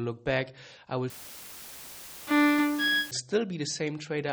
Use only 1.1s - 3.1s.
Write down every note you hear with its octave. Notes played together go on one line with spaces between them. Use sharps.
D4
G#6